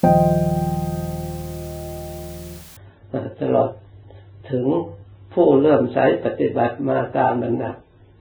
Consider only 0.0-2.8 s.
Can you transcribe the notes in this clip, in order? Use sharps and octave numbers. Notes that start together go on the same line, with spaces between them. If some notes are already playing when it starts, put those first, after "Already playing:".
D#1 F3 C5 D#5 G5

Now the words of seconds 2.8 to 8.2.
ตลอดถึงผู้เริ่มใช้ปฏิบัติมาตามระดับ